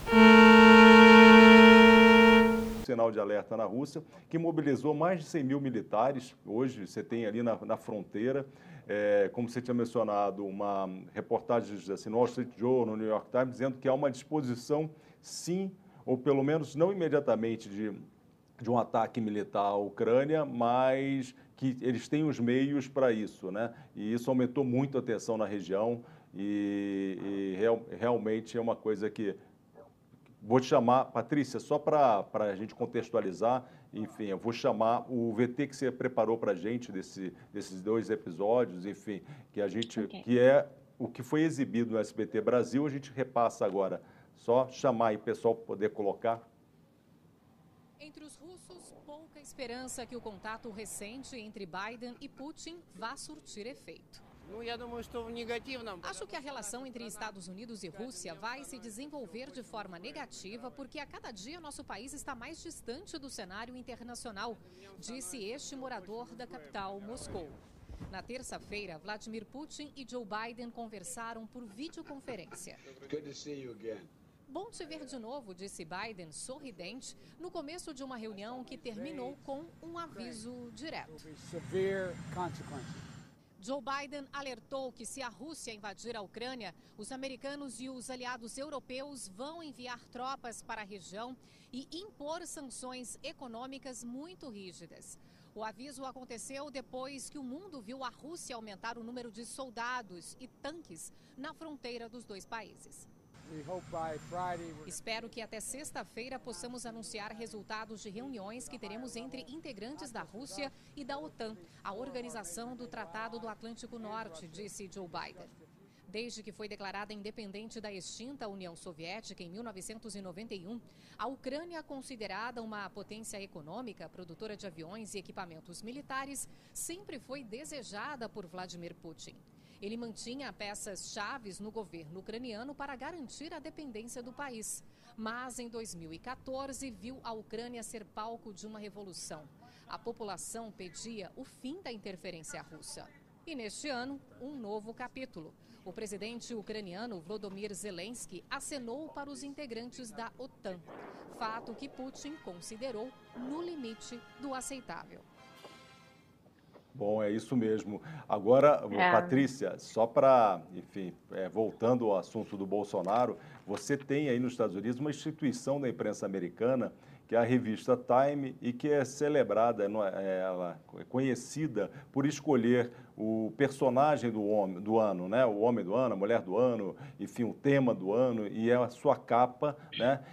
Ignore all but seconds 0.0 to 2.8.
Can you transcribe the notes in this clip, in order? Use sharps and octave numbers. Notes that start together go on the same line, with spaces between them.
A3 A#4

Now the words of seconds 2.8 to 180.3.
sinal de alerta na Rússia, que mobilizou mais de 100 mil militares. Hoje você tem ali na, na fronteira, é, como você tinha mencionado, uma reportagem assim, no Wall Street Journal, no New York Times, dizendo que há uma disposição, sim, ou pelo menos não imediatamente, de de um ataque militar à Ucrânia, mas que eles têm os meios para isso, né? E isso aumentou muito a tensão na região e, e real, realmente é uma coisa que vou te chamar, Patrícia, só para a gente contextualizar, enfim, eu vou chamar o VT que você preparou para a gente desse, desses dois episódios, enfim, que a gente, okay. que é o que foi exibido no SBT Brasil, a gente repassa agora. Só chamar aí o pessoal para poder colocar. Entre os russos, pouca esperança que o contato recente entre Biden e Putin vá surtir efeito. Acho que a relação entre Estados Unidos e Rússia vai se desenvolver de forma negativa porque a cada dia nosso país está mais distante do cenário internacional, disse este morador da capital, Moscou. Na terça-feira, Vladimir Putin e Joe Biden conversaram por videoconferência. Bom te ver de novo, disse Biden, sorridente, no começo de uma reunião que terminou com um aviso direto. Joe Biden alertou que se a Rússia invadir a Ucrânia, os americanos e os aliados europeus vão enviar tropas para a região e impor sanções econômicas muito rígidas. O aviso aconteceu depois que o mundo viu a Rússia aumentar o número de soldados e tanques na fronteira dos dois países. Espero que até sexta-feira possamos anunciar resultados de reuniões que teremos entre integrantes da Rússia e da OTAN, a organização do Tratado do Atlântico Norte, disse Joe Biden. Desde que foi declarada independente da extinta União Soviética em 1991, a Ucrânia, considerada uma potência econômica, produtora de aviões e equipamentos militares, sempre foi desejada por Vladimir Putin. Ele mantinha peças chaves no governo ucraniano para garantir a dependência do país. Mas em 2014 viu a Ucrânia ser palco de uma revolução. A população pedia o fim da interferência russa. E neste ano, um novo capítulo. O presidente ucraniano Volodymyr Zelensky acenou para os integrantes da OTAN, fato que Putin considerou no limite do aceitável. Bom, é isso mesmo. Agora, é. Patrícia, só para, enfim, é, voltando ao assunto do Bolsonaro, você tem aí nos Estados Unidos uma instituição da imprensa americana que é a revista Time e que é celebrada, é, ela é conhecida por escolher o personagem do, homem, do ano, né? o homem do ano, a mulher do ano, enfim, o tema do ano, e é a sua capa, né?